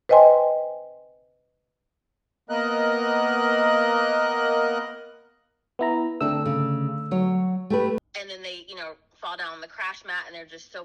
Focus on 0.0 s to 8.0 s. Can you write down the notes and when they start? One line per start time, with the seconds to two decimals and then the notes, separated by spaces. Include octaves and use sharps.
0.09 B4 C5 D#5 G5 G#5 C6
2.49 A#3 B3 A#4 D#5 F#6
5.79 B3 E4 A#5
6.21 D3 A3 C4 D4 A4 E6
6.46 C#3
7.11 F#3 C#5
7.70 A3 G4 B4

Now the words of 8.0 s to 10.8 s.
and then they, you know, fall down on the crash mat and they're just so